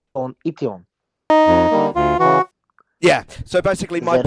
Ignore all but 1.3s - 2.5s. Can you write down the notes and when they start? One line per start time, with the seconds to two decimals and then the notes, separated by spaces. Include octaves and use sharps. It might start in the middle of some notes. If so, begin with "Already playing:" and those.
Already playing: D#4
1.47 F2
1.71 D3 G3 A#3
1.95 D2 F4
2.19 C#3 E3 F#4